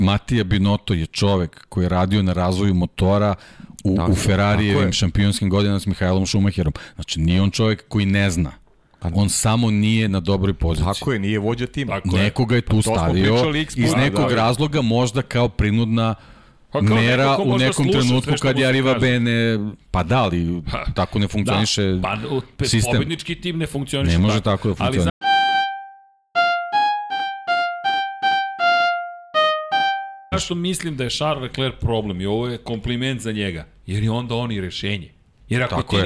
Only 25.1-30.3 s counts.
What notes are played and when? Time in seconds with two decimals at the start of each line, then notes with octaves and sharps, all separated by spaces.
25.24 G5
26.36 F5
26.73 G#5
27.11 G5
27.48 F5
27.85 G5
28.23 G5
28.61 F5
29.35 D#5
29.72 G5